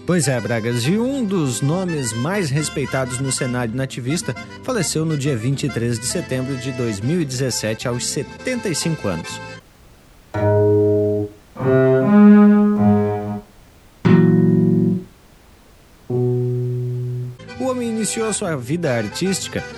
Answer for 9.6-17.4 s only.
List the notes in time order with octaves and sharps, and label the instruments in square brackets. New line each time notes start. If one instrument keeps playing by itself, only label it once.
[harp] G#2
[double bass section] C3
G#3
G#2
[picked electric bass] A#2 E3 F#3
[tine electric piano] B2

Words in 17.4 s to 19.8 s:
O homem iniciou sua vida artística